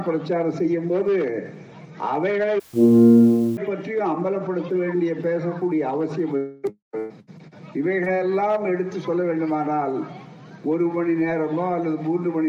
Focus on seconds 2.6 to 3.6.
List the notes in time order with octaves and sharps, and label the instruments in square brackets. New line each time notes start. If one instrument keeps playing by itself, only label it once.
[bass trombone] A#2 [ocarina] F4